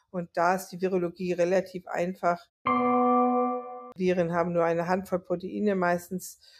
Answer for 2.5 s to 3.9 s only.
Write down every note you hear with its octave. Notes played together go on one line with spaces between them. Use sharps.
B3 D5 C6